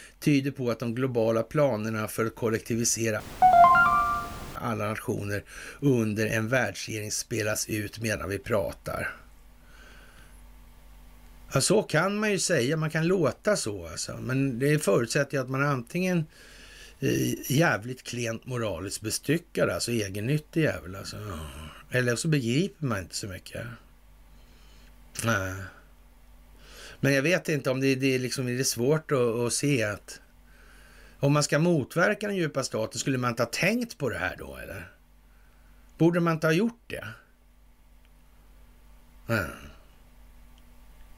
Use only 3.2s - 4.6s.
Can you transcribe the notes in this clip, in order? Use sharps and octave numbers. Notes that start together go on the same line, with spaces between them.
F#5
F5
C6
F6
D6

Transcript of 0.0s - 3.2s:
tyder på att de globala planerna för att kollektivisera